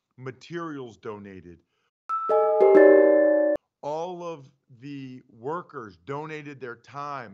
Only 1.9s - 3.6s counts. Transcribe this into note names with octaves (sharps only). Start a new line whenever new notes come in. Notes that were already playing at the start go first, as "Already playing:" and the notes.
E6
A4 D#5 G#5
G4 A#4 C5
D#4 F#4 C#5 D5 A6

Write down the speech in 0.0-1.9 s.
materials donated.